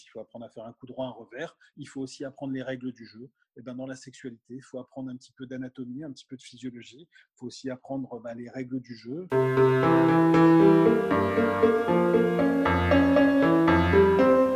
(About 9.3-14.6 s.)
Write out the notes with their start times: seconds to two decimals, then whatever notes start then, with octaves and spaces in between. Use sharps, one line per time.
9.32 C3
9.57 C3
9.83 E3
10.08 E3
10.34 E3
10.60 G3
10.86 A#3
11.11 G2
11.37 A#3
11.63 A#3
11.88 F3
12.14 A#3
12.39 C#4
12.65 F2
12.91 C#4
13.16 C#4
13.42 E3
13.68 F2
13.93 G3
14.19 C4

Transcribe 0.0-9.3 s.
il faut apprendre à faire un coup droit, un revers, il faut aussi apprendre les règles du jeu. Et ben, dans la sexualité, il faut apprendre un petit peu d'anatomie, un petit peu de physiologie, il faut aussi apprendre bah, les règles du jeu,